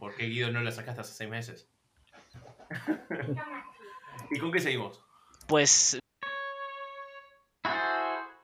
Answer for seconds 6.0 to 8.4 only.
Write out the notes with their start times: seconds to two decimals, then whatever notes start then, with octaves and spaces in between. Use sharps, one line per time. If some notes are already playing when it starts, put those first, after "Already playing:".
6.23 C#5
7.65 E4 F#4 G#4 A4 C5